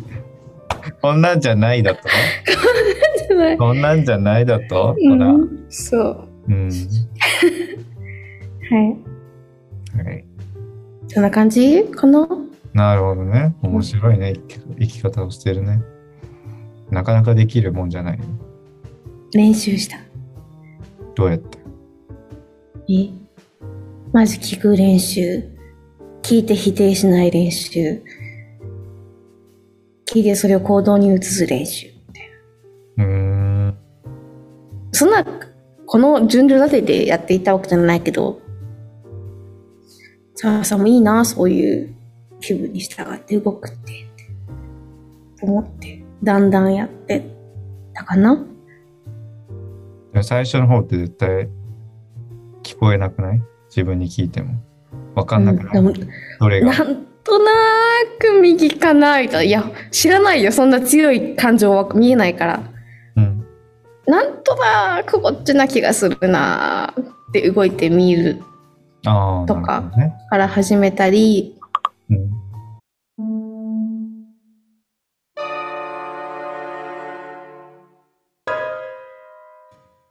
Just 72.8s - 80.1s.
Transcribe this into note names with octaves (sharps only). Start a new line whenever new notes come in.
A3
D3 F#3 F4 D5 D#6
C5 D#5 B5 D#6 F6 G#6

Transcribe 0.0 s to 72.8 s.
こんなんじゃないだと？こんなんじゃないだと、うん、そう。うん。はい。はい。そんな感じ？かななるほどね。面白いね。生き方をしてるね。なかなかできるもんじゃない。練習した。どうやって？え？まず聞く練習。聞いて否定しない練習。聞いてそれを行動に移す練習。うん。そんな、この順序立ててやっていたわけじゃないけど、さあさんもいいな、そういう気分に従って動くって、思って、だんだんやってたかな。最初の方って絶対聞こえなくない？自分に聞いても。わかんなくなる、うん、どれが？なんとなく右かなみたいな。いや、知らないよ。そんな強い感情は見えないから。うん。なんとなくこっちな気がするなって動いてみるとかから始めたり、